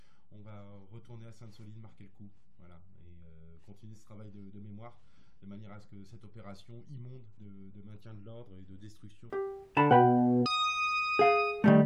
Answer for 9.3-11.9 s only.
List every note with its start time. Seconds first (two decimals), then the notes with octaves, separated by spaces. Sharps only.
9.33 G4
9.77 D3 A5 B5
9.91 B2 F#5 G5 B5
10.46 D#6
11.19 G#4 F5
11.64 D#3 G3 A3